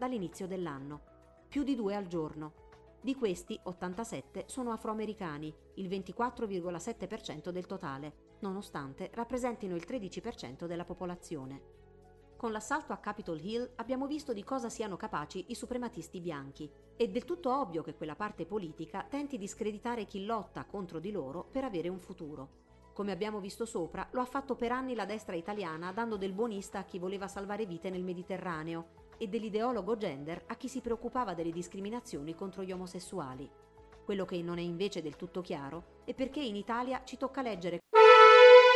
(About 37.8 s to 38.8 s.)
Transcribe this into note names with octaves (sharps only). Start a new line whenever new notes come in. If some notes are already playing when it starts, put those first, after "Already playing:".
A4 B4